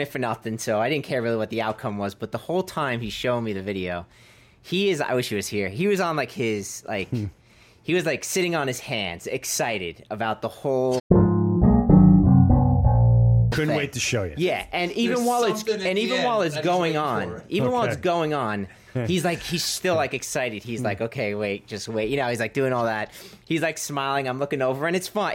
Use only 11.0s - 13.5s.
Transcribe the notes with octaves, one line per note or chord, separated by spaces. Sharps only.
G#2 F3
B1 G#3 A#3
G1 D#3 F#3 D4
F#2 C3
C2 F#2 B3
A#1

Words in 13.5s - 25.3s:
Couldn't thing. wait to show you. Yeah, and even There's while it's and even while it's going on, for. even while it's going on, he's like he's still like excited. He's like, okay, wait, just wait. You know, he's like doing all that. He's like smiling. I'm looking over, and it's fun.